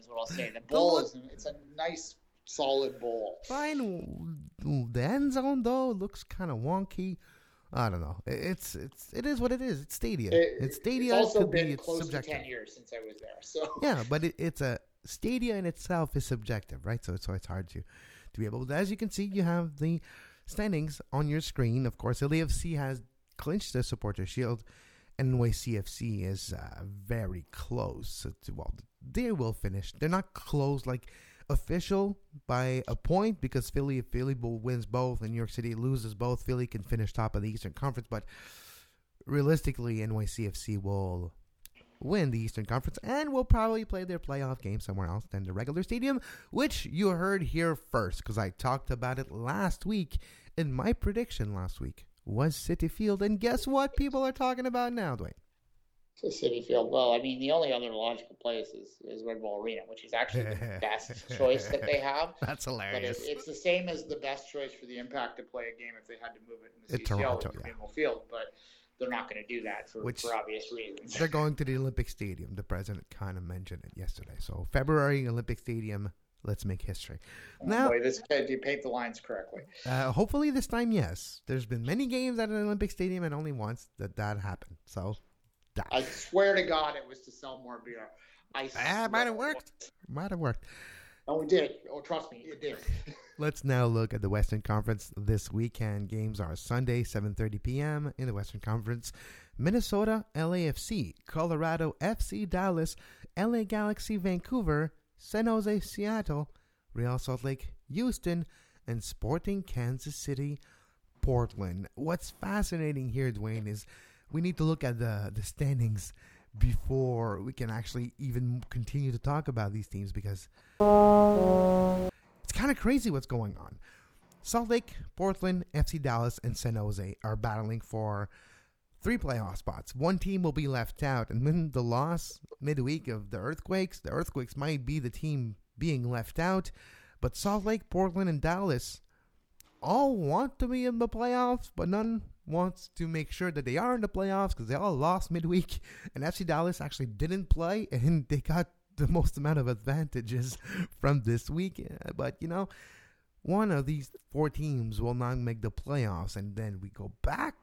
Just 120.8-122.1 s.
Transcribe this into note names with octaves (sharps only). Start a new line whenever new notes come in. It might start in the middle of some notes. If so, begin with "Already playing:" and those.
Already playing: G#3
F#3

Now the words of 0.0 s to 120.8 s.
Is what I'll say. The bowl is it's a nice solid bowl. fine. The end zone though looks kind of wonky. I don't know. It's it's it is what it is. It's Stadia. It- it's Stadia It's also been be close subjective. to ten years since I was there. So Yeah, but it, it's a Stadia in itself is subjective, right? So it's so it's hard to to be able. To, as you can see, you have the standings on your screen. Of course, LAFC has clinched the supporter shield, and NYCFC is uh, very close. To, well, they will finish. They're not close like official by a point because Philly if Philly wins both and New York City loses both, Philly can finish top of the Eastern Conference. But realistically, NYCFC will win the Eastern Conference and will probably play their playoff game somewhere else than the regular stadium, which you heard here first because I talked about it last week in my prediction last week was Citi Field. And guess what people are talking about now, Duane? To Citi Field. Well, I mean, the only other logical place is, is Red Bull Arena, which is actually the best choice that they have. That's But it, hilarious. it's the same as the best choice for the Impact to play a game if they had to move it in the In CCL Toronto, to yeah. Field. But they're not going to do that for, Which- for obvious reasons. They're going to the Olympic Stadium. The president kind of mentioned it yesterday. So February Olympic Stadium. Let's make history. Now, Boy, this do you paint the lines correctly? uh, hopefully this time, yes. There's been many games at an Olympic Stadium, and only once that that happened. So, I swear to God, it was to sell more beer. I Ah, might have worked. Might have worked. Oh, it did. Oh, trust me, it did. Let's now look at the Western Conference this weekend. Games are Sunday, 7:30 p.m. in the Western Conference. Minnesota, LAFC, Colorado FC Dallas, LA Galaxy Vancouver, San Jose Seattle, Real Salt Lake Houston, and Sporting Kansas City Portland. What's fascinating here, Duane, is we need to look at the the standings before we can actually even continue to talk about these teams because